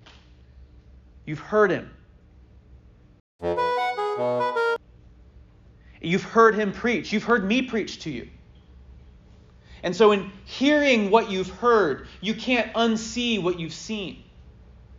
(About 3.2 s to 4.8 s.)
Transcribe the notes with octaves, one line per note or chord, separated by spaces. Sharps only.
F2
B4
F#5
G#4
B2
B4
A#4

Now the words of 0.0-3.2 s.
You've heard him.